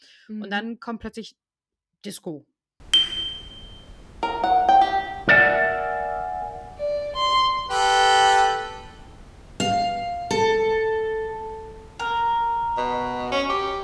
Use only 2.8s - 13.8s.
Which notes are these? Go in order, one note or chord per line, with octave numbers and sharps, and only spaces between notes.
G7
A#4
F#5
G5
G4
A#4 D5 E5 F#5 G#5
D5
C6
G4 A4 B4
F5
A4
A#4
B2
C#4
G4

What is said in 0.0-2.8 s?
Mhm. Und dann kommt plötzlich Disco